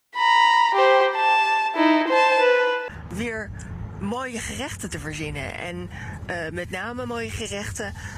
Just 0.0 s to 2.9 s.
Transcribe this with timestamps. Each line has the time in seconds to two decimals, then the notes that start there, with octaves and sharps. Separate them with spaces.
0.16 A#5 B5
0.74 G4 C5
1.16 A5
1.76 D#4 E4
2.08 C5 A5
2.40 B4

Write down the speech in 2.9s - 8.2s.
weer mooie gerechten te verzinnen. En uh, met name mooie gerechten